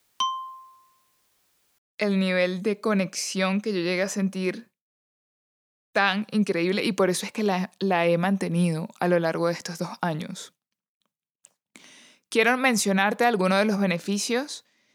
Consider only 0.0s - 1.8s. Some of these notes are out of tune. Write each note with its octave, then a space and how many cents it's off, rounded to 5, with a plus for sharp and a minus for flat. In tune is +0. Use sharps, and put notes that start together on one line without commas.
C6 +0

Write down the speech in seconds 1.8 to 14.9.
el nivel de conexión que yo llegué a sentir tan increíble y por eso es que la, la he mantenido a lo largo de estos dos años. Quiero mencionarte algunos de los beneficios